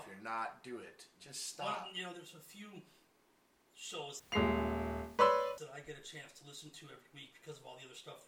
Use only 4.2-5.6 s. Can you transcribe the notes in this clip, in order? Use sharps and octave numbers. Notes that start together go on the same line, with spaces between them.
D#1 G#3 C7 F7
B4 C#5 D5 B5 C6 E6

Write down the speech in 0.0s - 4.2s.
Oh. you're not, do it. Just Well, stop. you know, there's a few shows